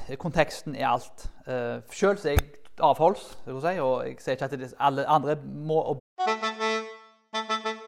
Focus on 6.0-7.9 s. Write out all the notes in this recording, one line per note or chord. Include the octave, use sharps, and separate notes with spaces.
F#4
A3 A4
A3 A4
A3 A4
A3 A4
A3 A4
A3 A4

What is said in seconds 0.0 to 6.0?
konteksten er alt. Uh, Selv er jeg avholds, si, og jeg sier ikke at alle andre må og